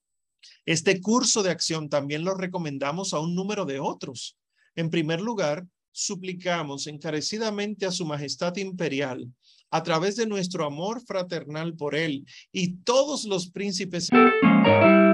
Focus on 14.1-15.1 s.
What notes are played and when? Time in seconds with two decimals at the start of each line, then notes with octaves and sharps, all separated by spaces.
14.12 B3 G4 A4 A#4
14.27 A4
14.42 F3 G#3 A#3 C#4
14.64 G#2 B2 D#4 A#4 C#5 A#5
14.81 G3 E4